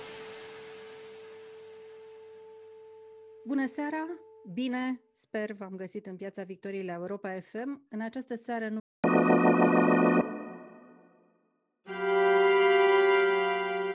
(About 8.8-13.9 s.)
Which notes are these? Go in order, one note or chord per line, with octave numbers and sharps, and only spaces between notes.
F3 A3 B3 D4 F#4 D#5
F#3 G4 F5 G5 B5